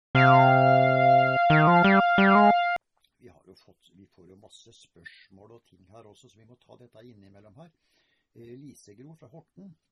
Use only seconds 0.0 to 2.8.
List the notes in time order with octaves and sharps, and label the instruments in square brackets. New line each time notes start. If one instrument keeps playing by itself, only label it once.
[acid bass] C3 [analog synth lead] F5
[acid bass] D#3
F3
G3
G3
G#3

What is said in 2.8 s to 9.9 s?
vi, har jo fått, vi får jo masse spørsmål og ting her også, så vi må ta dette innimellom her. Lisegro fra Horten.